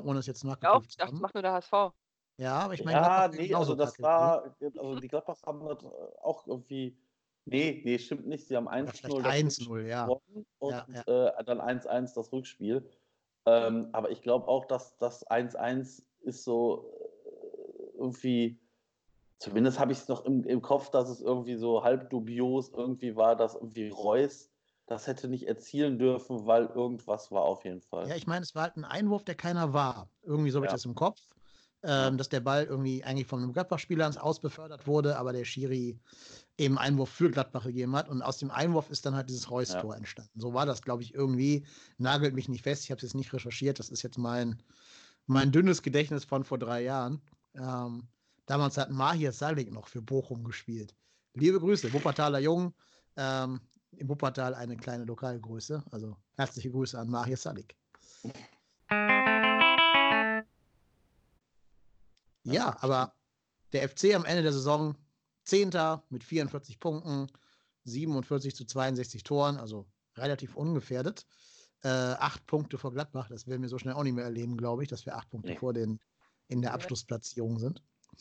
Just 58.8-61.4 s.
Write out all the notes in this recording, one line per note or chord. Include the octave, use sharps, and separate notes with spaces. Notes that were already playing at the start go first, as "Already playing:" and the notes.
G#3
C4
A3
C4
E4
E4
C#4
A3